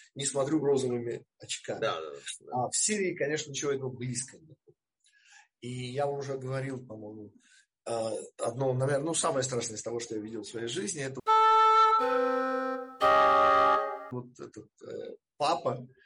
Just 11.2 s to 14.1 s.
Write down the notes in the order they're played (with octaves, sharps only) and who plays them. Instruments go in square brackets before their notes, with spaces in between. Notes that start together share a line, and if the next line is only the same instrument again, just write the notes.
[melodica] A4 [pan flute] E6
[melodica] C4 [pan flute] B4
[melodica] C#4 G4 G#4 [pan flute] D#5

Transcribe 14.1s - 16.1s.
вот этот э, папа,